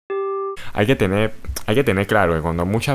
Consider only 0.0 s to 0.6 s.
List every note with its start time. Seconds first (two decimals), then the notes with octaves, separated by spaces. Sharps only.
0.10 G4